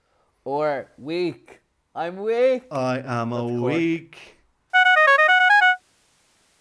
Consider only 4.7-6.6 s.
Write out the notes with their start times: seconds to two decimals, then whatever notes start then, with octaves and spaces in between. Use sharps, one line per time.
4.74 F#5
4.85 F#5
4.96 D#5
5.07 C#5
5.18 D#5
5.28 F#5
5.40 F#5
5.50 G#5
5.61 F#5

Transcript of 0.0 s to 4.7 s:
Or weak. I'm weak. I am That's a week.